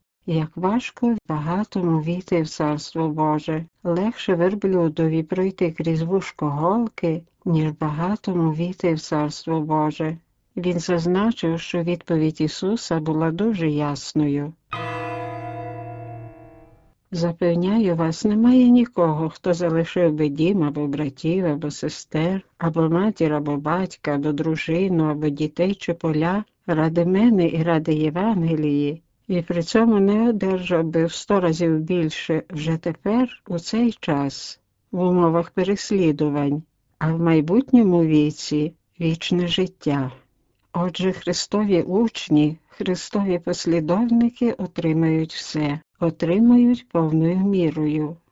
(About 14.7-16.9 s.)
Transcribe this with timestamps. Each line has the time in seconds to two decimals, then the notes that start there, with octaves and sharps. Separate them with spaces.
14.73 A#2 D#3 E3 B4 F5 C6 D#6